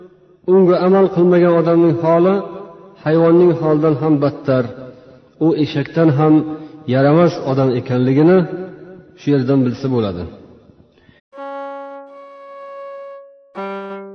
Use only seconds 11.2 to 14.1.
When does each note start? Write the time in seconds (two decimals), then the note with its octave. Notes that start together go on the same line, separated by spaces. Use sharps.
11.34 C#4
12.10 C#5
13.55 G3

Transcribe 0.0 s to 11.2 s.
unga amal qilmagan odamning holi hayvonning holidan ham battar u eshakdan ham yaramas odam ekanligini shu yerdan bilsa bo'ladi.